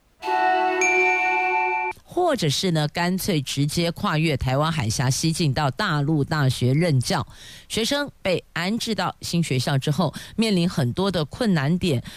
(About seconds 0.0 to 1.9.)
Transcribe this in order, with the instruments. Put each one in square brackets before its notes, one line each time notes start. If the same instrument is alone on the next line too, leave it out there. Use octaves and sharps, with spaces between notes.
[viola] E4 F#4 [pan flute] A5
[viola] F#4 [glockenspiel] D7